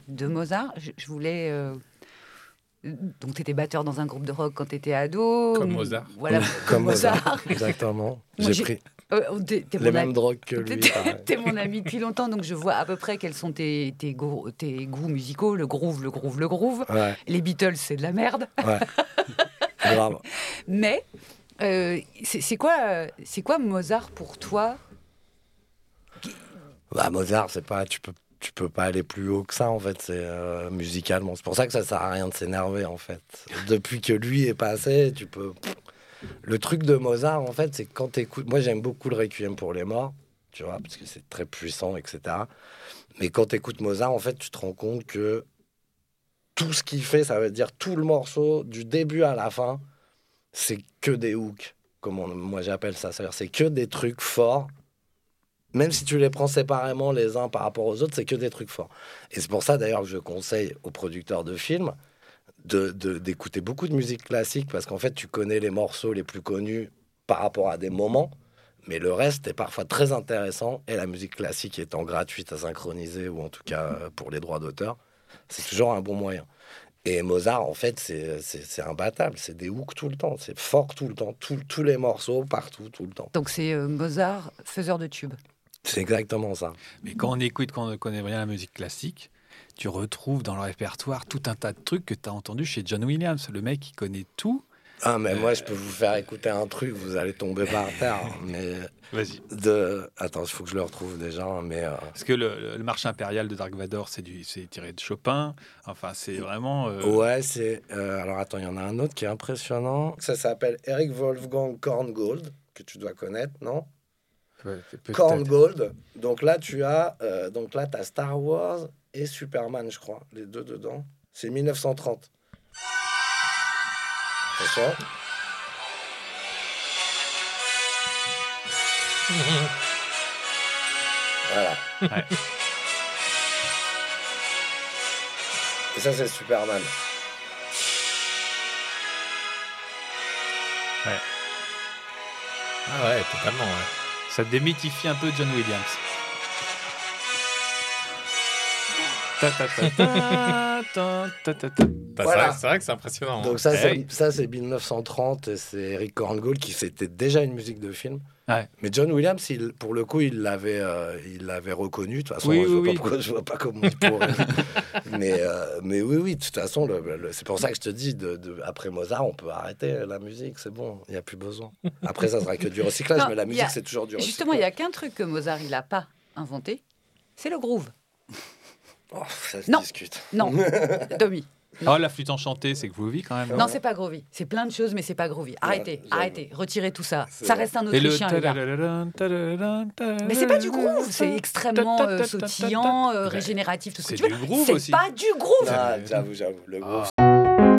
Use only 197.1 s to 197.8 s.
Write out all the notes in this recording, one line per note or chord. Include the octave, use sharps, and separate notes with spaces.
B2 F#4
F#4
G#3 C4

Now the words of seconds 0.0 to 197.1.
de Mozart. Je, je voulais euh, Donc, tu étais batteur dans un groupe de rock quand tu étais ado. Comme Mozart. Voilà, Comme Mozart. Exactement. J'ai pris Euh, t'es les mêmes drogues que lui. T'es- mon ami depuis longtemps, donc je vois à peu près quels sont tes, tes, goûts, tes goûts musicaux. Le groove, le groove, le groove. Ouais, Les Beatles, c'est de la merde. ouais. Grave. Mais euh, c'est quoi, c'est quoi Mozart pour toi? Bah, Mozart, c'est pas, tu peux, tu peux pas aller plus haut que ça en fait, c'est euh, musicalement. C'est pour ça que ça sert à rien de s'énerver en fait. Depuis que lui est passé, tu peux. Le truc de Mozart en fait, c'est quand t'écoutes, moi j'aime beaucoup le Requiem pour les morts, tu vois, parce que c'est très puissant, etc. Mais quand t'écoutes Mozart, en fait, tu te rends compte que tout ce qu'il fait, ça veut dire tout le morceau, du début à la fin, c'est que des hooks, comme moi j'appelle ça. C'est que des trucs forts même si tu les prends séparément les uns par rapport aux autres, c'est que des trucs forts. Et c'est pour ça d'ailleurs que je conseille aux producteurs de films d'écouter beaucoup de musique classique parce qu'en fait tu connais les morceaux les plus connus par rapport à des moments, mais le reste est parfois très intéressant et la musique classique étant gratuite à synchroniser ou en tout cas euh, pour les droits d'auteur, c'est toujours un bon moyen. Et Mozart, en fait, c'est imbattable. C'est des hooks tout le temps. C'est fort tout le temps. Tous- tous les morceaux, partout, tout le temps. Donc c'est euh, Mozart, faiseur de tubes. C'est exactement ça. Mais quand on écoute, quand on ne connaît rien à la musique classique, tu retrouves dans le répertoire tout un tas de trucs que tu as entendus chez John Williams. Le mec, il connaît tout. Ah, mais moi, je peux vous faire écouter un truc, vous allez tomber par terre. Mais Vas-y. de. Attends, il faut que je le retrouve déjà. Mais euh, Parce que le, le marche impérial de Dark Vador, c'est du- c'est tiré de Chopin. Enfin, c'est vraiment. euh, ouais, c'est. euh, alors, attends, il y en a un autre qui est impressionnant. Ça s'appelle Eric Wolfgang Korngold, que tu dois connaître, non? Ouais, peut-être. Korngold. Donc là, tu as. euh, donc là, as Star Wars et Superman, je crois, les deux dedans. C'est 1930. Attention. Voilà. Ouais. Et ça, c'est Superman. Ah ouais, totalement. ouais. Ça démythifie un peu John Williams. Ta ta ta. Bah, Voilà. c'est vrai- que c'est impressionnant. hein. Donc ça, Eh c'est, oui. ça, c'est 1930 et c'est Eric Korngold qui c'était déjà une musique de film. Ouais. Mais John Williams, il, pour le coup, il l'avait, euh, il l'avait reconnu. De toute façon, Oui, moi, je, oui, vois pas oui. pourquoi- je vois pas comment il pourrait. mais, euh, mais oui, oui, de toute façon, le- le- c'est pour ça que je te dis, de, de- après Mozart, on peut arrêter la musique, c'est bon, il n'y a plus besoin. Après, ça sera que du recyclage, Non, mais la musique, a- c'est toujours du recyclage. Justement, il n'y a qu'un truc que Mozart il n'a pas inventé, c'est le groove. Oh, ça se Non. discute. Non, Oh, la flûte enchantée, c'est groovy quand même. Non, c'est pas groovy. C'est plein de choses, mais c'est pas groovy. Arrêtez, arrêtez, retirez tout ça. Ça reste un le Autrichien, gars. Mais c'est pas du groove, c'est extrêmement euh, sautillant, euh, régénératif, tout ce que C'est tu veux. du groove C'est pas du groove. Ah, j'avoue, j'avoue. Le groove, Ah.